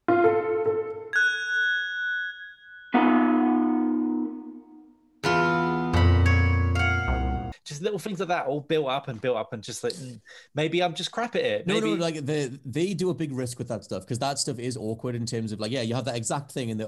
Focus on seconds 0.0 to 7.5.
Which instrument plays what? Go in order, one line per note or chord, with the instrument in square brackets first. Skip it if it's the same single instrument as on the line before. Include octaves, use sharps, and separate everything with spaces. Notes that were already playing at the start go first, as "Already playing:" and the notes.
[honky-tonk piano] F4
A4
A4
[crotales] F#6 G#6
[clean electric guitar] B3 D#4 F4 A#4 F#5
[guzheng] E2 B3 F4
[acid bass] F2 [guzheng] A#2 B5
[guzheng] C#5
F5 F#5
[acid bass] C2